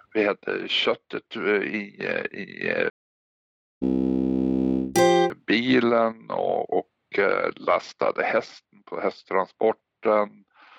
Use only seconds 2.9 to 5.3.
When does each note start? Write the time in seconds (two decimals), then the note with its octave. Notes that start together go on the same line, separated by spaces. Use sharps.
3.82 C2
4.96 F3 G4 C5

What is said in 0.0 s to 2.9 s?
vi hade köttet i, i